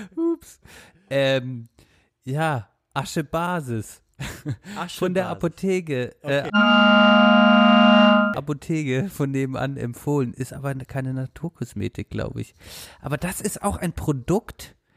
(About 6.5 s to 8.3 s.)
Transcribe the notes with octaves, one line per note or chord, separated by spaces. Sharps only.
G#3 A#3 F6